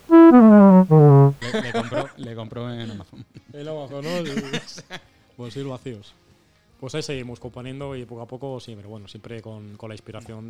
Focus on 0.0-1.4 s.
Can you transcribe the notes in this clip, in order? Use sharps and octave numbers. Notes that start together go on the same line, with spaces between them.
E4
B3
A3
G#3
G3
F#3
D#3
D3
C#3